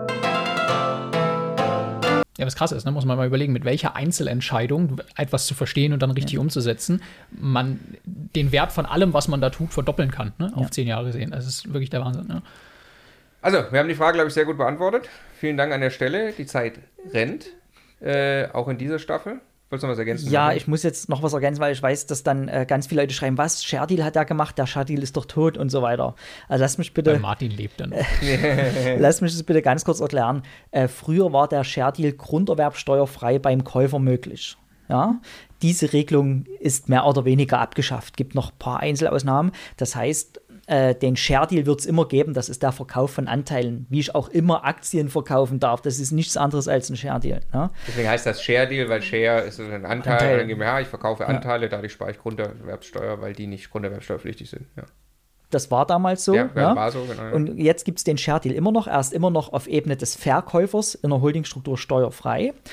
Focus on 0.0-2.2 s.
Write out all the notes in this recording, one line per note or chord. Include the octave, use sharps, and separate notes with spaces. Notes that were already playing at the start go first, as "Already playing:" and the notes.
Already playing: B2 A3
C5
F3 C4 E4 E5
F5
F5
E5
C3 F3 A3 D5
E3 A3 E4
A2 F3 C4
E3 B3 D4 F5